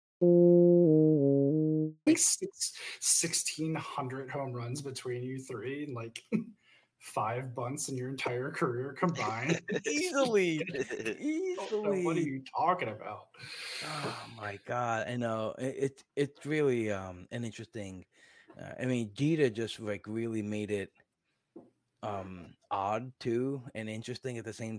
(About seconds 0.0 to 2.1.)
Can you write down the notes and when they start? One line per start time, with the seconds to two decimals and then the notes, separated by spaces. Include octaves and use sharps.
0.22 F3
0.86 D#3
1.18 C#3
1.51 D#3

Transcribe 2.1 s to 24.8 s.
like six, 1600 home runs between you three and like five bunts in your entire career combined. easily, easily. what are you talking about? Oh my god! I know it, it it's really um an interesting. Uh, I mean, Jeter just like really made it um odd too and interesting at the same